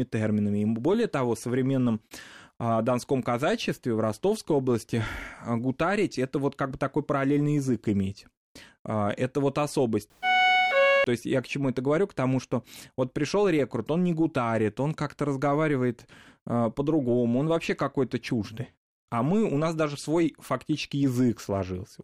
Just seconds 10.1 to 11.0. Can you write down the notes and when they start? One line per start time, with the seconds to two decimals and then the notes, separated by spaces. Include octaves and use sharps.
10.23 F#5
10.73 C#5